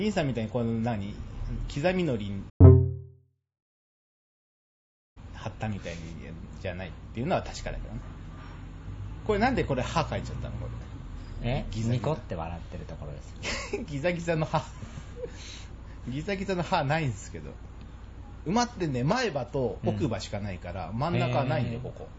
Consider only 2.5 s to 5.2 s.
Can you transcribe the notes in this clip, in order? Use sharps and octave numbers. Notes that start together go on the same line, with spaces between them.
F#2 C3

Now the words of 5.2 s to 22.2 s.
貼ったみたいにじゃないっていうのは確かだけどね。これなんでこれ歯描いちゃったの？こえ？ギザギザニコって笑ってるところです。れ。ギザギザの歯。ギザギザの歯ないんですけど。埋まってね、前歯と奥歯しかないから、真ん中はないんだよ、へーここ。